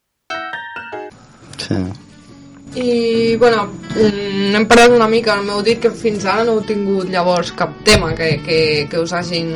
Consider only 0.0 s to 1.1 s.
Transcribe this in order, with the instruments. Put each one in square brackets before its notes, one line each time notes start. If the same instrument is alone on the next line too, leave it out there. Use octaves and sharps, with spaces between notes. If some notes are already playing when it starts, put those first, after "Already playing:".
[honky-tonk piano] E4 A#6 [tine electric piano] F#5 E6 G6
[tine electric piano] A#5 [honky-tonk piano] G6 A6 A#6
[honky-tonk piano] F6 F#6 E7
D#4 F#4 G#4